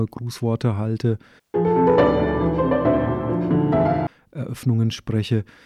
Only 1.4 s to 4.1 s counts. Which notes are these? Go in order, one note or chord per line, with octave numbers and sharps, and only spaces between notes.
F3 G#4
A4
C3 A4
G#4 B4
D2 B4 D5
D2
E3
C3 C5
D5
D2 C5 E5
D2
F3
D3
E2 E5
F5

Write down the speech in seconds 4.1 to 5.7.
Eröffnungen spreche.